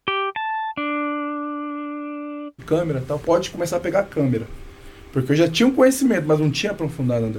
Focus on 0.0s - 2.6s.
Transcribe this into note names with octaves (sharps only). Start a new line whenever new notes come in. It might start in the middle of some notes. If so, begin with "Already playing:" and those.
G4
A5
D4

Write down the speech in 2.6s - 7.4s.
câmera, tal, pode começar a pegar câmera. Porque eu já tinha um conhecimento, mas não tinha aprofundado ainda.